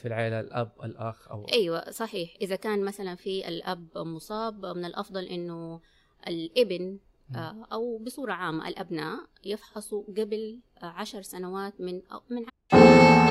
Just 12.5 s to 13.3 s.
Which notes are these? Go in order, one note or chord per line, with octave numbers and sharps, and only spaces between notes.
A#1 E2 C4 A4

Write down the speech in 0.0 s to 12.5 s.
في العائلة الأب الأخ أو أيوه صحيح. إذا كان مثلا في الأب مصاب من الأفضل إنه الإبن آه، أو بصورة عامة الأبناء يفحصوا قبل عشر سنوات من من